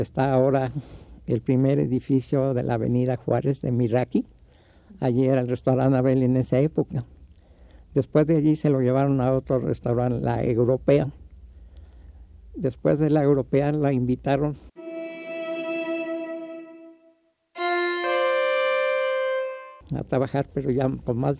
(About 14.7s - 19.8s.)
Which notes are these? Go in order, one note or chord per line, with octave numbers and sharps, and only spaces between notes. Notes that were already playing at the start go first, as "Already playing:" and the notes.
E4 E5
F4
C5 D5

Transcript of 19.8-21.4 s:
a trabajar, pero ya con más